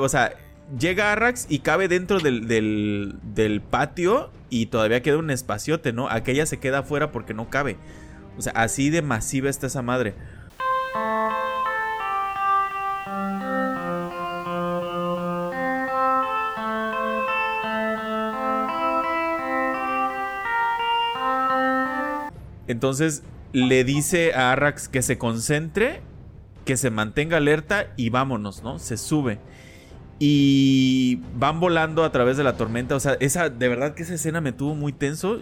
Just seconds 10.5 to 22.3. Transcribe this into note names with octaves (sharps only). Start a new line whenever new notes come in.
C5
A3
C5
A4
G4
G4
G4
G3
C4
F3
F4
F3
F3
F3
C4
C4
A4
A3
C5
A4
A3
A3
C4
E4
E4
C4
G4
G4
A#4
A#4
C4
C4
D4